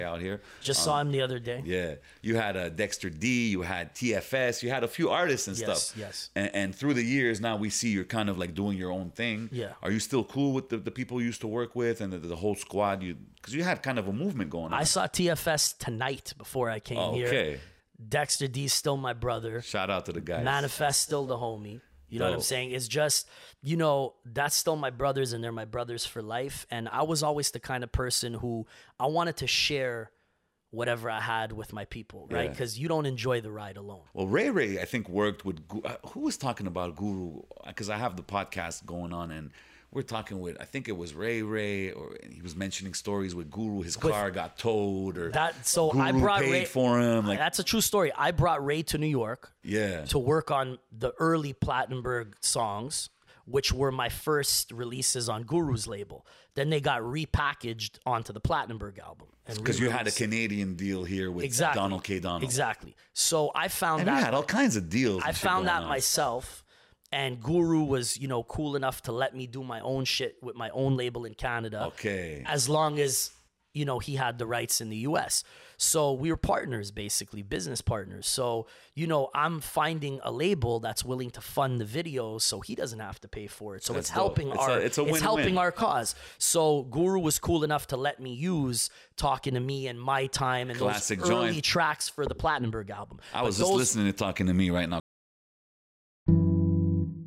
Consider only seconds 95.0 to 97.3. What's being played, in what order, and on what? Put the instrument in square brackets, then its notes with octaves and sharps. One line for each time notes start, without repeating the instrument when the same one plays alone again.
[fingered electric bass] F#2 E3